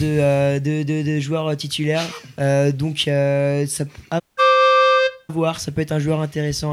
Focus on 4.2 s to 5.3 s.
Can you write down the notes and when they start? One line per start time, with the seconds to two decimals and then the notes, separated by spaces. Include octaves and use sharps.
4.38 C5 D6